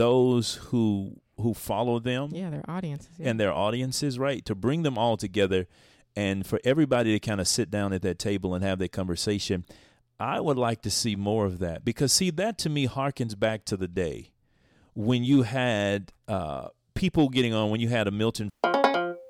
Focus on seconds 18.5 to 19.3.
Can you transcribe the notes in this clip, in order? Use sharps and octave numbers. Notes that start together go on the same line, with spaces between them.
F3
C#4
C#4
F3